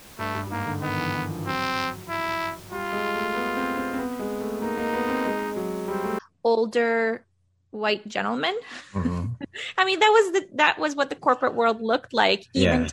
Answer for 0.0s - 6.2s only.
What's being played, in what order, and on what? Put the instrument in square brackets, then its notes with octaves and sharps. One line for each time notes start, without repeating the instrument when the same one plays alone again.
[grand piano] G2 [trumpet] A3
[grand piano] G2
G2
[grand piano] G#2 [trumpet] A#3
[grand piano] D3
[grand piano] D#3 [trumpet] B3
[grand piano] E3
D#3
F3
[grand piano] F#3 [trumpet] C4
[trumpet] E4
[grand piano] G3 [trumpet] F4
[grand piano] G#3
A3
B3
C4
C4
C4
B3
G#3
A3
[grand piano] A#3 [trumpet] D#4
[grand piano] A#3
B3
C4
G#3
F#3
[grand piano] G3 [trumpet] C4
[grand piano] A3